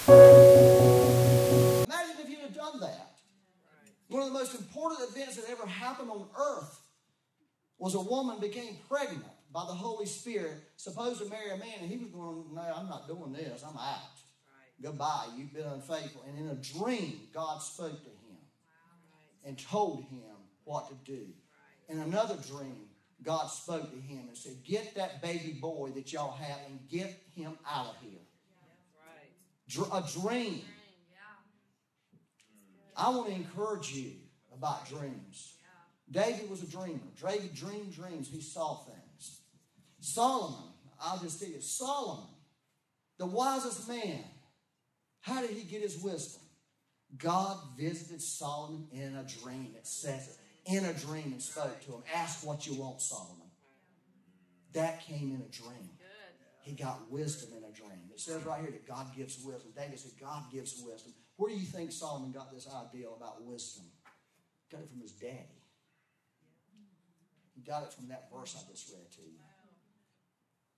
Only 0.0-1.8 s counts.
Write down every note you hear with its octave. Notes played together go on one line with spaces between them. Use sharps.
B2 C#5
B2
B2
B2
B2
B2
B2